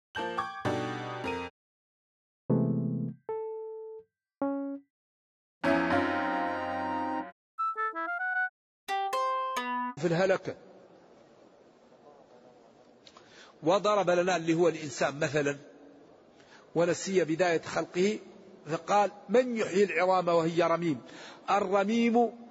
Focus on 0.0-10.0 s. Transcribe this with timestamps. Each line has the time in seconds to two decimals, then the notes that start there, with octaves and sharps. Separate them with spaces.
0.15 F3 A#3 A5 G6 F#7
0.37 G5 C#6 D6 G#6
0.65 B2 G3 D4 D#4 G4 A4
1.24 F2 A#4 D#7
2.50 C3 E3 G#3 A3 B3
3.29 A4
4.42 C#4
5.64 E2 F3 C#4 E4
5.90 F#2 C4 C#4 D#4 F4 A#5
7.59 E6
7.77 A4
7.95 E4
8.07 F5
8.19 F#5
8.35 F#5
8.88 G4
9.13 C5
9.57 B3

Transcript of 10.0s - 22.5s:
في الهلكة وضرب لنا اللي هو الإنسان مثلا ونسي بداية خلقه فقال من يحيي العظام وهي رميم؟ الرميم